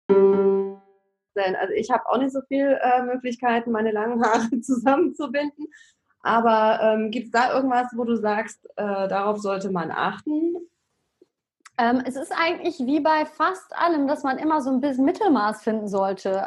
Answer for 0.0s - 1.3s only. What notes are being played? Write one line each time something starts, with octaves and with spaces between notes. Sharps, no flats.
G3
G3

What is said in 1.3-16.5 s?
denn? Also ich habe auch nicht so viel äh, Möglichkeiten, meine langen Haare zusammenzubinden. Aber ähm, gibt es da irgendwas, wo du sagst, äh, darauf sollte man achten? Ähm, es ist eigentlich wie bei fast allem, dass man immer so ein bisschen Mittelmaß finden sollte.